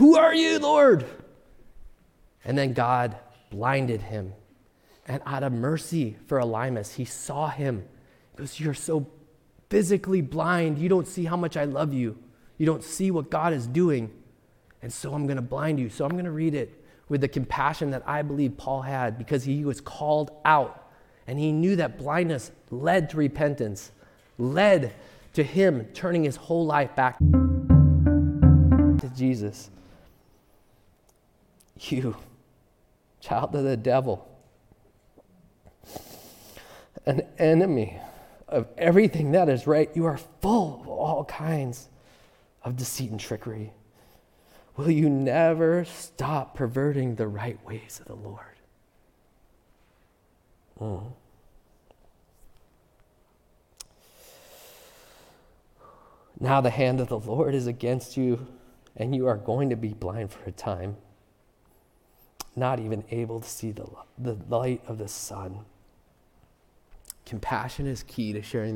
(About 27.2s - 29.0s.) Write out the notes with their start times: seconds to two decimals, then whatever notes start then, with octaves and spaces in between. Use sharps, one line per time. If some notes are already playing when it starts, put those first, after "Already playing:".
Already playing: E2 D3
27.34 C4
27.70 E2 D3 C4
28.06 D4
28.42 E2 D3 C4
28.72 C4
28.79 D4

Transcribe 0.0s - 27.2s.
Who are you, Lord? And then God blinded him. And out of mercy for Elymas, he saw him. He goes, You're so physically blind. You don't see how much I love you. You don't see what God is doing. And so I'm going to blind you. So I'm going to read it with the compassion that I believe Paul had because he was called out. And he knew that blindness led to repentance, led to him turning his whole life back